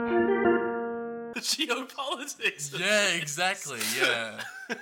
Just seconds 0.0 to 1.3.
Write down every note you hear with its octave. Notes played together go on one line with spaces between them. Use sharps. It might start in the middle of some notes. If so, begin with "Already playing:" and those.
Already playing: A#3
F4
A#3
G4
A#3 F4